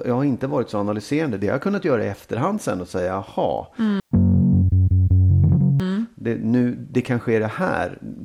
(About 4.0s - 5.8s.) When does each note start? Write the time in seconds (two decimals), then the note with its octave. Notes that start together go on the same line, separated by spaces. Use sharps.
4.13 F#2 F#3 A#3
4.34 C#3
4.52 F#2
4.72 F#2
4.91 F#2
5.10 F#2
5.30 C#3
5.43 D#3
5.49 C#3 F3
5.60 F#3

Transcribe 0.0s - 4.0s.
jag har inte varit så analyserande. Det har jag kunnat göra i efterhand sen och säga, jaha,